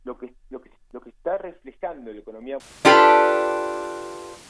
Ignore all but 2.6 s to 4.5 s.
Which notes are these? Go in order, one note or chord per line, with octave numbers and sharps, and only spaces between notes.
D4 F4 G4 A4 B4